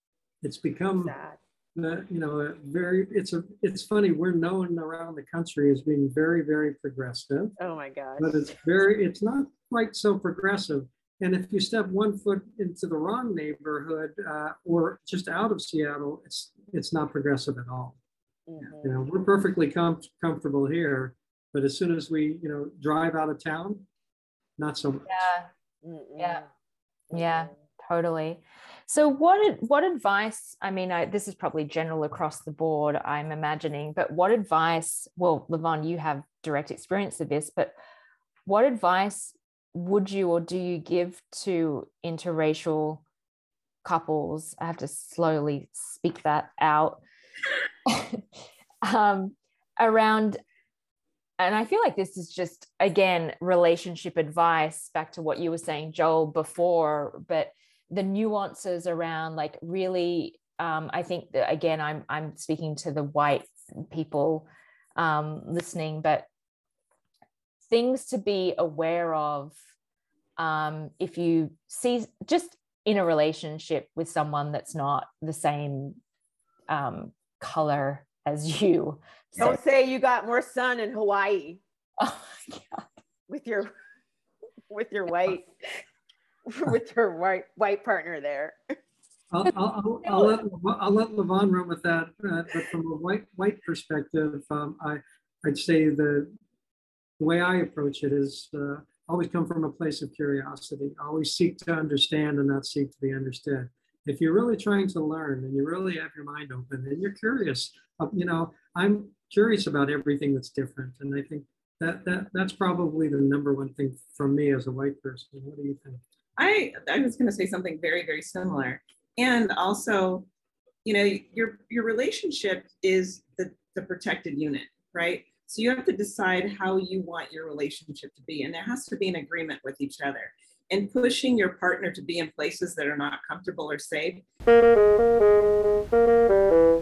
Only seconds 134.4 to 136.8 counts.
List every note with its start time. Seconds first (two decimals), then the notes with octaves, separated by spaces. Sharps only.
134.47 A#3
134.62 A#3
134.76 G#3
134.98 A#3
135.20 G#3
135.42 G#3
135.63 G#3
135.92 A#3
136.07 A#3
136.29 G3
136.51 E3